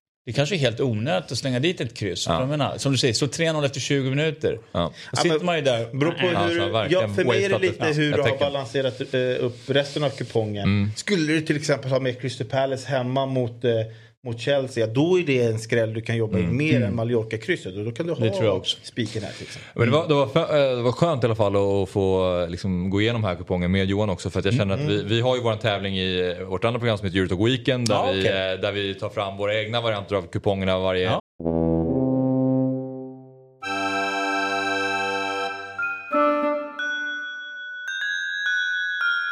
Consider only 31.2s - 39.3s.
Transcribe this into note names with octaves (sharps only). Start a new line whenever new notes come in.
E2
C3
G2 G5 E6
F6 D#7
D4 E6
F#6
G6
G#6
F#6
F6